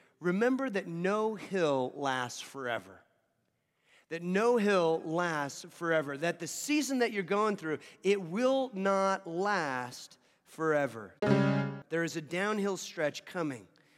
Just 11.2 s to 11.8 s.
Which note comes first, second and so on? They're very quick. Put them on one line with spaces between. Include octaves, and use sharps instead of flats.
G#3 C#3 G3